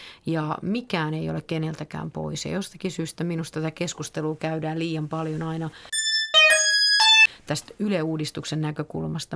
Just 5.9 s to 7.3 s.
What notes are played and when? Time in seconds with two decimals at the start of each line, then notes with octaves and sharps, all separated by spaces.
5.92 A6
6.34 D#5
6.50 G#6
7.00 A5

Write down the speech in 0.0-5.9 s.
Ja mikään ei ole keneltäkään pois. Ja jostakin syystä minusta tätä keskustelua käydään liian paljon aina